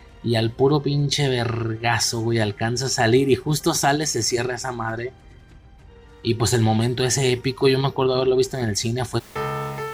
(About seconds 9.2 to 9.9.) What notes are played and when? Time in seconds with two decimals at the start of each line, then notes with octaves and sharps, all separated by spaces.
9.35 C#2 A4
9.78 A4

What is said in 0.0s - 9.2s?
Y al puro pinche vergazo, güey, alcanza a salir. Y justo sale, se cierra esa madre. Y pues el momento ese épico, yo me acuerdo haberlo visto en el cine, fue